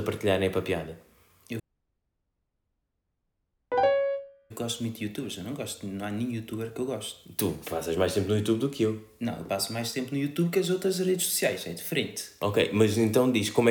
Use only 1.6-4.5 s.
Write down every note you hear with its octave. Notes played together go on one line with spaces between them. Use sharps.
B4
G5
C#5